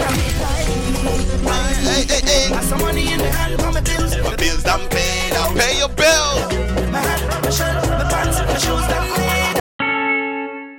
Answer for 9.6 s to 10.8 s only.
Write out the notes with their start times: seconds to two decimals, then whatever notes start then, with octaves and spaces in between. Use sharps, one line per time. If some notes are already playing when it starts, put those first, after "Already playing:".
9.80 C#4 A4